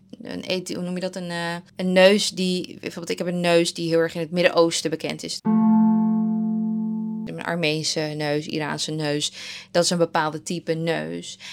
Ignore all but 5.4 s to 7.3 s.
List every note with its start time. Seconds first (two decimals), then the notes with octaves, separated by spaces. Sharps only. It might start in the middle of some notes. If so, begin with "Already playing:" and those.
5.45 F3 A3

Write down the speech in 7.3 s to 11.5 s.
Een Armeense neus, Iraanse neus. Dat is een bepaalde type neus.